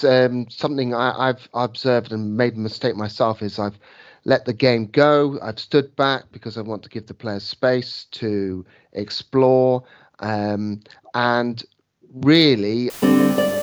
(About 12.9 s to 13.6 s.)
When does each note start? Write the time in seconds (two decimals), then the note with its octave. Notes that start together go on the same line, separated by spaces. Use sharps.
13.02 D3 G3 C4 D5
13.20 D5
13.38 D5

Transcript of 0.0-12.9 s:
um, something I, have observed and made a mistake myself. Is I've let the game go. I've stood back because I want to give the players space to explore. Um, and really,